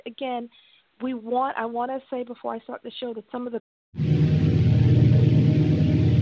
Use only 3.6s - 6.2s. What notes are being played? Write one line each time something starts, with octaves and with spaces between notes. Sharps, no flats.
F2 G#2 B2 D3 D#3